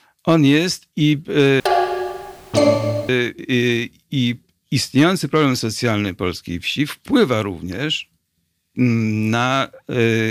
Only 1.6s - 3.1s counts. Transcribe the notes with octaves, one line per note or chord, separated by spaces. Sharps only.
F#4 G4 D5 F5 G#5
A2 A3 D4 C#5 D5 C7